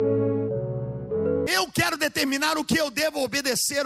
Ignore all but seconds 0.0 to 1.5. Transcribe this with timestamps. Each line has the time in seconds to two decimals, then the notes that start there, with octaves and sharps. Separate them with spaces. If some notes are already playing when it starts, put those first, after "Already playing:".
Already playing: A2 G#3 C#4 A4
0.51 C#2 B2 F#3 C#5
1.11 F#2 E3 G#3 C#4 A4
1.26 B4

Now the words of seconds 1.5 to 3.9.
eu quero determinar o que eu devo obedecer